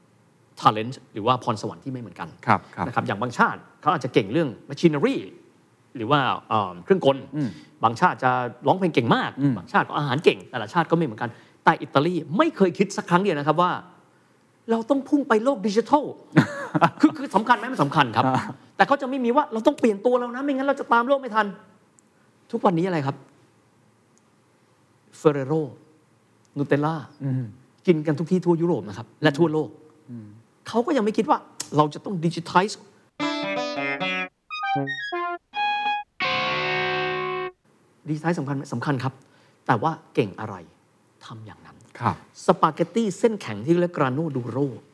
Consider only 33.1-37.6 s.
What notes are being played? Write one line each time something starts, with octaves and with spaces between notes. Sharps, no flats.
D4 E4
G3
B3
C#3
F#3
D#6
G5
C#3
A#6
G#6
F4
G#5
F#4 C5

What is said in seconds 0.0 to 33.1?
talent หรือว่าพรสวรรค์ที่ไม่เหมือนกันครับครับนะครับอย่างบางชาติเขาอาจจะเก่งเรื่อง machinery หรือว่าเอ่อเครื่องกลบางชาติจะร้องเพลงเก่งมาก บางชาติก็อาหารเก่ง แต่ละชาติก็ไม่เหมือนกันแต่อิตาลีไม่เคยคิดสักครั้งเดียวนะครับว่าเราต้องพุ่งไปโลกดิจิทัลคือคือสำคัญไหมมันสำคัญครับแต่เขาจะไม่มีว่าเราต้องเปลี่ยนตัวแล้วนะ ไม่งั้นเราจะตามโลกไม่ทันทุกวันนี้อะไรครับ Ferrero Nutella กินกันทุกที่ทั่วยุโรปนะครับ และทั่วโลกเขาก็ยังไม่คิดว่าเราจะต้องดิจิทัล